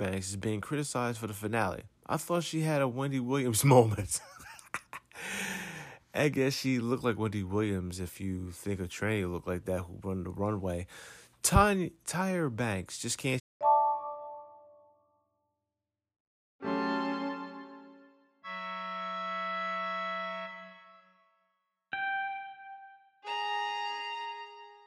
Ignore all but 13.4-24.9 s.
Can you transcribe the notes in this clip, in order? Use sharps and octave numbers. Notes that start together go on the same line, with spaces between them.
D5 E5 A5 C#6 D6
F#3 A3 C#4 G4 A5 C6
F#3 E5 C#6 E6 G#6
G5
G#4 A#5